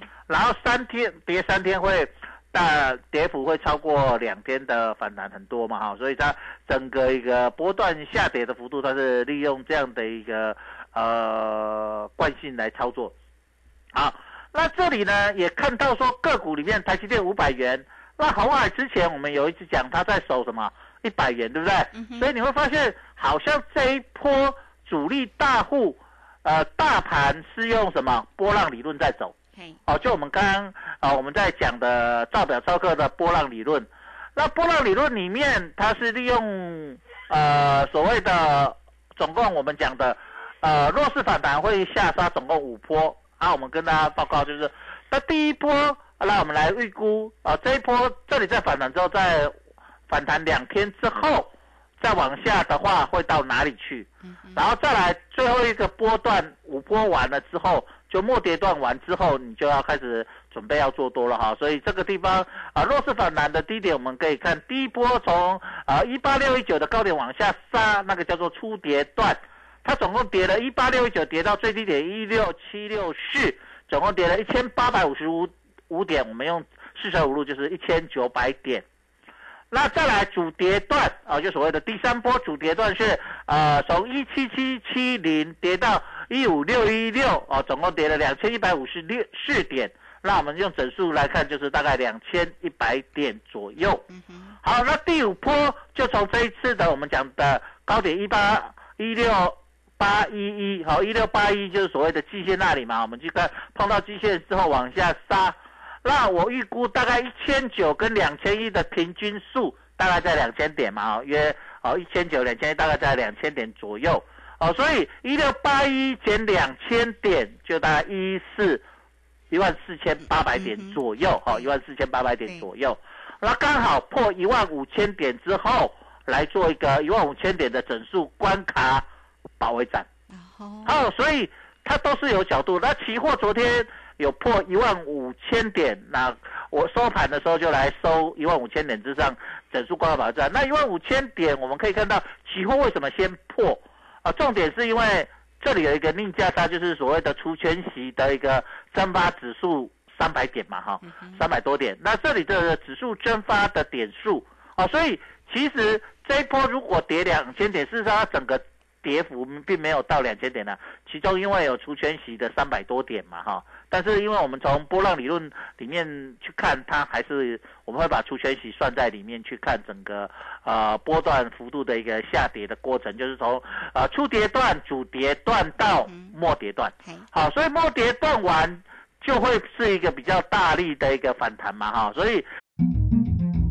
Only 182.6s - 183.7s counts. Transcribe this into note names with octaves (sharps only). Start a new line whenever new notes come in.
F3 B3
B1 G#2
C3 G#3 A#3
D1 E2 G#2
F3
A#1 E2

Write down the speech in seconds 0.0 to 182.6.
然后三天跌三天会大跌幅会超过两天的反弹很多嘛哈，所以它整个一个波段下跌的幅度，它是利用这样的一个呃惯性来操作。好，那这里呢也看到说个股里面台积电五百元，那红海之前我们有一次讲它在守什么一百元，对不对？所以你会发现好像这一波主力大户。呃，大盘是用什么波浪理论在走？哦，就我们刚刚啊，我们在讲的照表超课的波浪理论。那波浪理论里面，它是利用呃所谓的总共我们讲的呃弱势反弹会下杀总共五波啊。我们跟大家报告就是，那第一波，那我们来预估啊，这一波这里在反弹之后，在反弹两天之后。再往下的话会到哪里去？然后再来最后一个波段五波完了之后，就末跌段完之后，你就要开始准备要做多了哈。所以这个地方啊，弱势反弹的低点，我们可以看第一波从啊一八六一九的高点往下杀，那个叫做初跌段，它总共跌了一八六一九，跌到最低点一六七六四，总共跌了一千八百五十五五点，我们用四舍五入就是一千九百点。那再来主跌段啊，就所谓的第三波主跌段是，呃，从一七七七零跌到一五六一六哦，总共跌了两千一百五十六四点。那我们用整数来看，就是大概两千一百点左右。好，那第五波就从这一次的我们讲的高点一八一六八一一，好，一六八一就是所谓的季线那里嘛，我们去看碰到季线之后往下杀。那我预估大概一千九跟两千一的平均数大概在两千点嘛，哦，约哦一千九两千一大概在两千点左右，哦，所以一六八一减两千点就大概一四一万四千八百点左右，哦，一万四千八百点左右，那刚好破一万五千点之后来做一个一万五千点的整数关卡保卫战，哦，所以它都是有角度。那期货昨天。有破一万五千点，那我收盘的时候就来收一万五千点之上，整数挂牌保证。那一万五千点，我们可以看到期货为什么先破？啊，重点是因为这里有一个逆价差，就是所谓的除权息的一个蒸发指数三百点嘛，哈，三百多点。那这里的指数蒸发的点数，啊，所以其实这一波如果跌两千点，事实上它整个。跌幅并没有到两千点呢，其中因为有除权息的三百多点嘛，哈，但是因为我们从波浪理论里面去看，它还是我们会把除权息算在里面去看整个呃波段幅度的一个下跌的过程，就是从呃初跌段、主跌段到末跌段，好，所以末跌段完就会是一个比较大力的一个反弹嘛，哈，所以